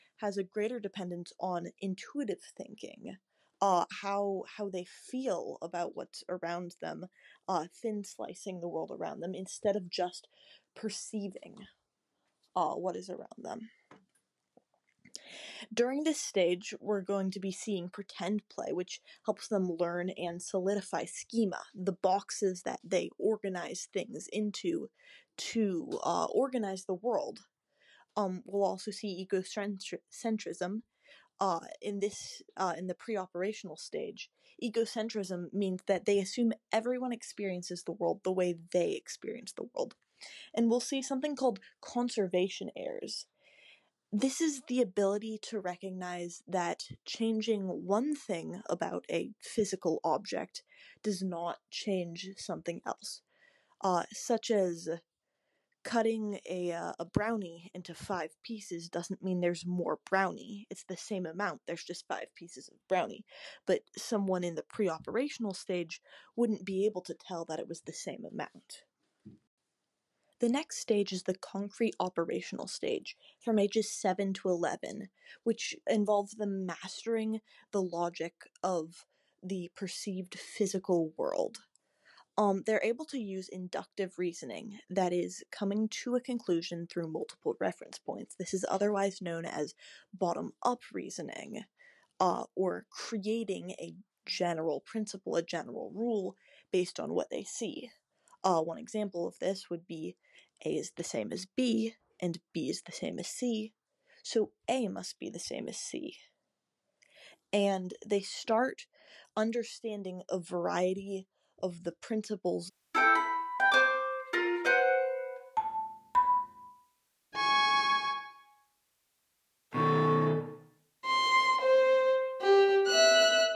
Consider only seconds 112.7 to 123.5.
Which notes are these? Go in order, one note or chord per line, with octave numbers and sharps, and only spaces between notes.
E4 A4 G5
B5
G5
C5 D6
F4 A#4
B4 C5 F#5
A5
B5
G#5 C#6
B2 D#3 A4 C#6
C6
C5
G4
E5 F#6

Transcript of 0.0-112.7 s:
has a greater dependence on intuitive thinking. Uh, how how they feel about what's around them, uh, thin slicing the world around them instead of just perceiving uh, what is around them. During this stage, we're going to be seeing pretend play, which helps them learn and solidify schema, the boxes that they organize things into to uh, organize the world. Um, we'll also see egocentrism. Uh, in this, uh, in the pre-operational stage, egocentrism means that they assume everyone experiences the world the way they experience the world, and we'll see something called conservation errors this is the ability to recognize that changing one thing about a physical object does not change something else, uh, such as cutting a uh, a brownie into five pieces doesn't mean there's more brownie. It's the same amount. There's just five pieces of brownie. But someone in the pre-operational stage wouldn't be able to tell that it was the same amount. The next stage is the concrete operational stage, from ages 7 to 11, which involves them mastering the logic of the perceived physical world. Um, they're able to use inductive reasoning, that is, coming to a conclusion through multiple reference points. This is otherwise known as bottom up reasoning, uh, or creating a general principle, a general rule, based on what they see. Uh, one example of this would be A is the same as B, and B is the same as C, so A must be the same as C. And they start understanding a variety of the principles